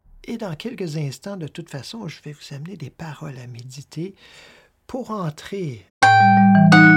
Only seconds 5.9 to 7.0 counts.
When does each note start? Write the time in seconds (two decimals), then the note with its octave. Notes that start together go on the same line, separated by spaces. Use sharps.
6.02 A2 G5
6.20 G3
6.37 G3
6.55 E3
6.72 D#4 F#5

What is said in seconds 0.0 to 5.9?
Et dans quelques instants, de toute façon, je vais vous amener des paroles à méditer pour entrer